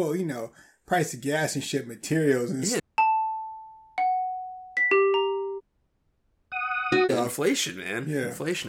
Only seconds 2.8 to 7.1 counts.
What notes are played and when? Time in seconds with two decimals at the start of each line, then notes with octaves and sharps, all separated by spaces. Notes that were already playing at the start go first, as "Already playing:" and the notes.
2.98 A5
3.98 F#5
4.77 B6
4.91 G4
5.14 A#5
6.52 F#5 D#6
6.92 F#4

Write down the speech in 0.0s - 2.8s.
Well, you know, price of gas and shit, materials and stuff.